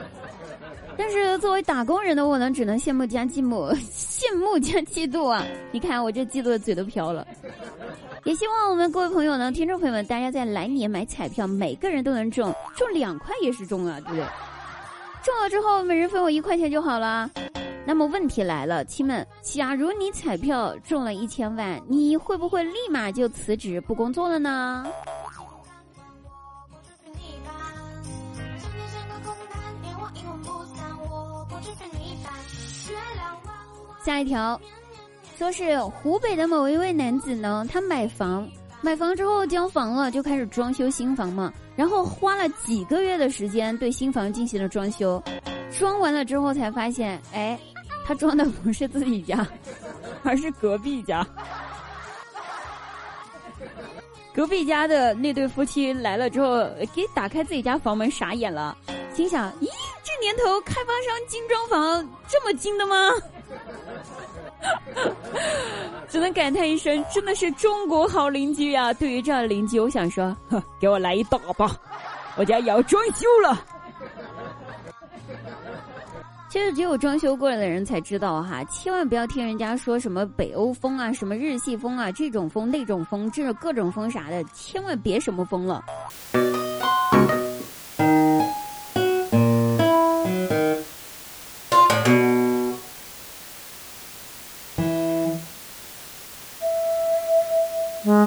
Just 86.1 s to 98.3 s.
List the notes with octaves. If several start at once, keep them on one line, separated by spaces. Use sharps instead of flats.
B2 D5
D#5
F#5 C6
C#2 B2 C#6
B2 D#5
D#3
G#5
F#4
A#2
E4
F#3
D#3
F4
A2
B2
E3
E5
G#3